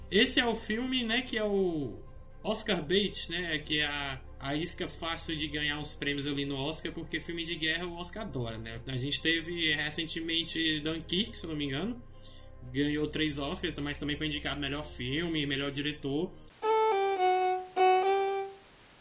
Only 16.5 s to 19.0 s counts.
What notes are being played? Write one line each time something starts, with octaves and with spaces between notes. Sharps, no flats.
A4
G4
F#4
F#4
G4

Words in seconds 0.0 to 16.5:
Esse é o filme, né, que é o Oscar bait, né, que é a, a isca fácil de ganhar os prêmios ali no Oscar, porque filme de guerra o Oscar adora, né? A gente teve recentemente Dunkirk, se não me engano, ganhou três Oscars, mas também foi indicado melhor filme, melhor diretor.